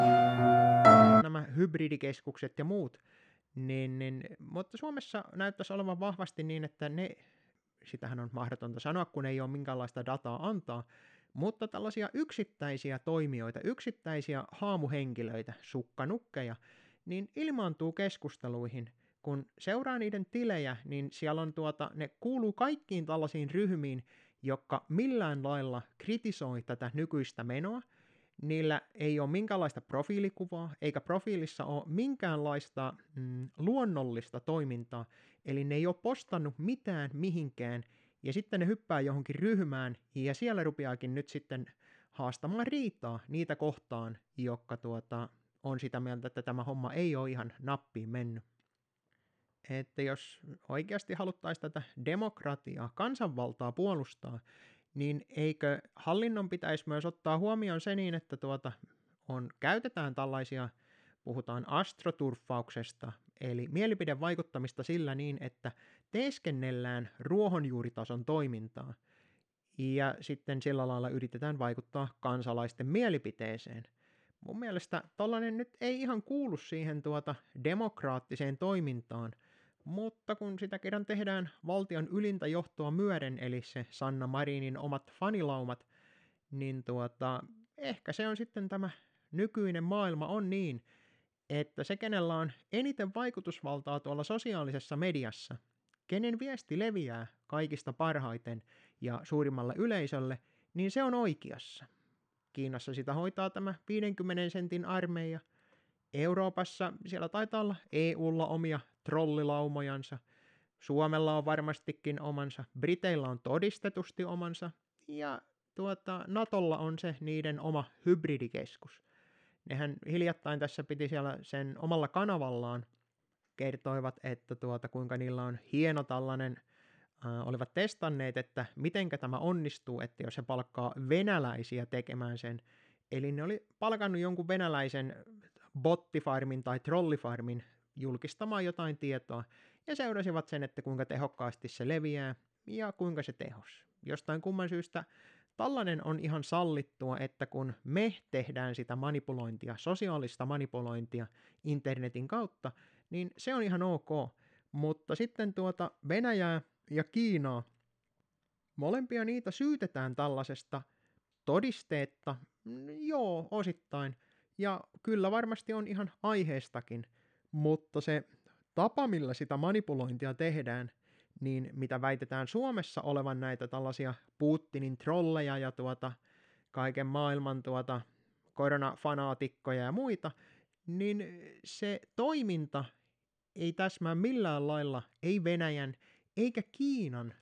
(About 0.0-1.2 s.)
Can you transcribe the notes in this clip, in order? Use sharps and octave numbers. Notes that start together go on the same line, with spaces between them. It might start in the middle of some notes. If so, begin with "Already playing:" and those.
Already playing: B2 F5
B2
A2 E5